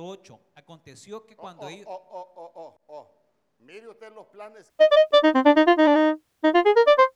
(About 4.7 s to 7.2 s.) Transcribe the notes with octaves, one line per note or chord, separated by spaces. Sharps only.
D#5
D5
D#5
D5
D#4
C4
D4
D#4
F4
D#4
D4
D#4
D#4
F4
G#4
A#4
D5
C5